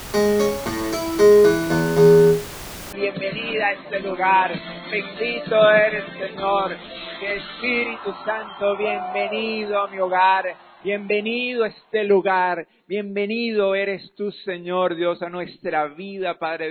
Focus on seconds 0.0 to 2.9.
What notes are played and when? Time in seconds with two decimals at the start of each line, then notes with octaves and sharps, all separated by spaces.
0.14 G#3
0.40 C#4
0.66 A2
0.93 E4
1.19 G#3
1.44 E3
1.70 E2
1.97 E2